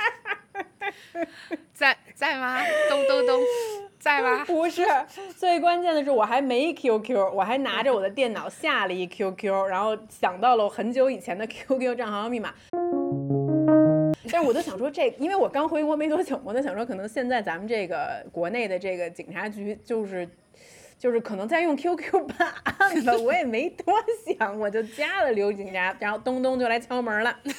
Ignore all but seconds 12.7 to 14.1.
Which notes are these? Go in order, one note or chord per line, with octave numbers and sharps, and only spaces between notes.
F4
C#4
C#3
C#3
D#4
D#4
D#3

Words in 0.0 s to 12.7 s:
在在吗？咚咚咚。在吗？不是，最关键的是我还没 QQ，我还拿着我的电脑下了一 QQ，然后想到了我很久以前的 QQ 账号密码。